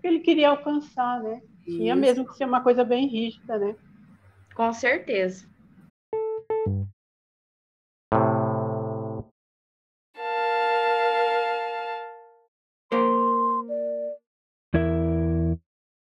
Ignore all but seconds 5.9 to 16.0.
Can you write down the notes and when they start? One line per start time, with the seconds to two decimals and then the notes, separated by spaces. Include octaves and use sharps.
6.13 A4
6.50 A4
6.66 G2
8.12 A2 C3
10.20 A#4 F5 A5
12.92 A#3 A#4 C5 C6
13.69 D5
14.74 E2 E4 A#4 E5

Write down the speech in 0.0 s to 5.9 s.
que ele queria alcançar, né? Isso. Tinha mesmo que ser uma coisa bem rígida, né? Com certeza.